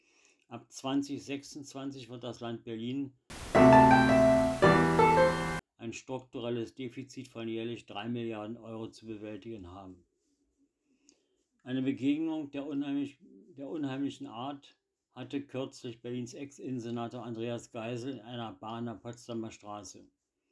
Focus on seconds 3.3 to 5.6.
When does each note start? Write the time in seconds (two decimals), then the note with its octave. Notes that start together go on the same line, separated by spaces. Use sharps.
3.55 D2 C3 A3 E5
3.73 A5
3.91 G5
4.09 E5
4.62 E2 E3 G3 D5
4.99 A4
5.17 C5